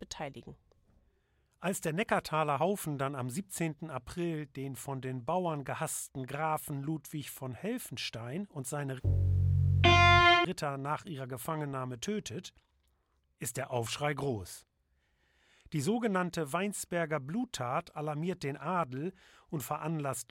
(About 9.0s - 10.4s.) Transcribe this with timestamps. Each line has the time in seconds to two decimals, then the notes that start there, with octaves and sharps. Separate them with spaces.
9.04 F#1
9.85 F4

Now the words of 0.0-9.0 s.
beteiligen. Als der Neckartaler Haufen dann am 17. April den von den Bauern gehassten Grafen Ludwig von Helfenstein und seine